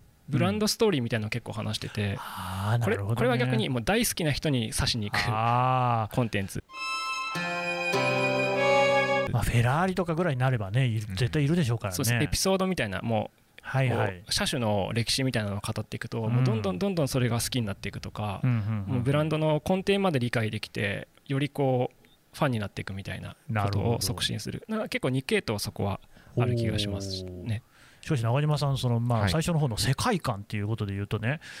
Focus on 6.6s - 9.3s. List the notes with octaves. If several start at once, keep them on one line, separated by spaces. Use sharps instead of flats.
C6 E6
F3 G5 D#7
C3 G3 B3
C#5 G#5 D6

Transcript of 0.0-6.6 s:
ブランドストーリーみたいなのを結構話してて、これあーなるほどね。これは逆にもう大好きな人に刺しに行くあコンテンツ。